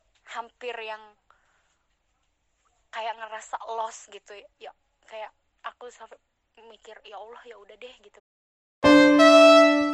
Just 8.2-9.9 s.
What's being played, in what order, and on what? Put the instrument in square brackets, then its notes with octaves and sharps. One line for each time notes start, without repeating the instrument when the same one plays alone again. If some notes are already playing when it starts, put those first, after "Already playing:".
[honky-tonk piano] D4 [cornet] C5
[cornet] E5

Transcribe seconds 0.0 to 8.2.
hampir yang kayak ngerasa lost gitu. Ya kayak aku sampai mikir ya Allah ya udah deh gitu.